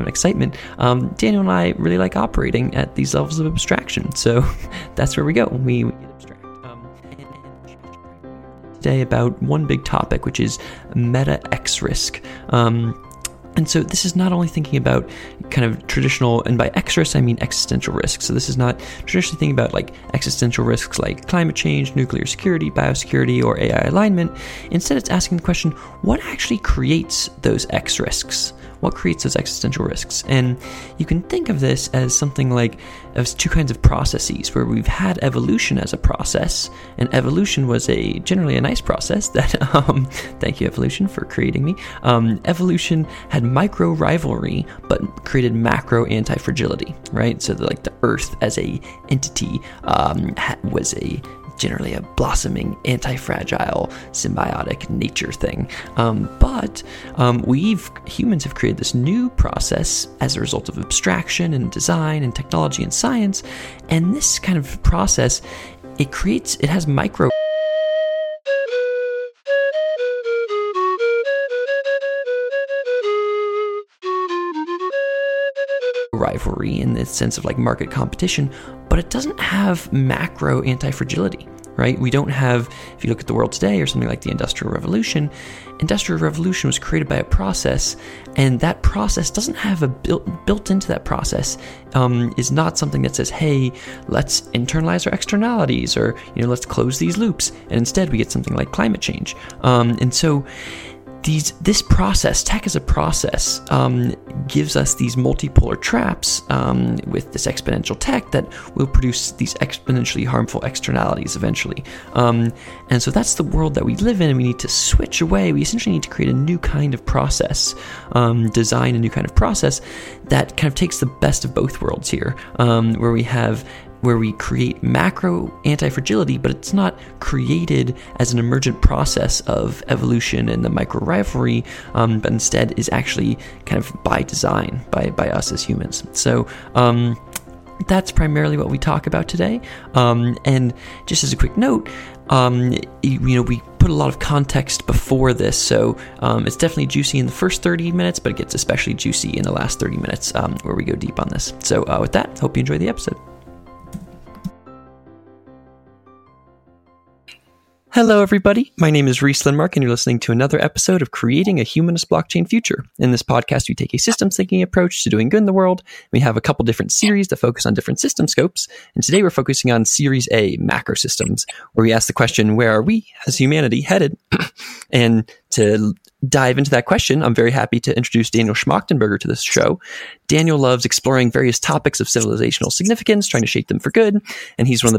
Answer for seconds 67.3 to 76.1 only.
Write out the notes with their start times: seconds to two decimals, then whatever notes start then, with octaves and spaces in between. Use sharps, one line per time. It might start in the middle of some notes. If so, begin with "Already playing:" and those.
Already playing: D#5
68.46 C#5
68.67 A#4
68.70 B4
69.47 C#5
69.73 D#5
69.98 B4
70.23 A#4
70.48 G#4
70.74 F#4
70.98 A#4
71.24 C#5
71.49 B4
71.67 C#5
71.84 C#5
72.01 C#5
72.25 B4
72.50 C#5
72.68 C#5
72.85 B4
73.02 G#4
74.03 F#4
74.28 F4
74.53 D#4
74.66 F4
74.79 F#4
74.91 C#5
75.55 C#5
75.67 C#5
75.81 B4
75.94 B4